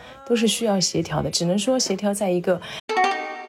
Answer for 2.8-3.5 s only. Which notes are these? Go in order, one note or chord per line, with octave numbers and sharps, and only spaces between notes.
A4
F#4
G4
D#4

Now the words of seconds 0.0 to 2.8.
都是需要协调的，只能说协调在一个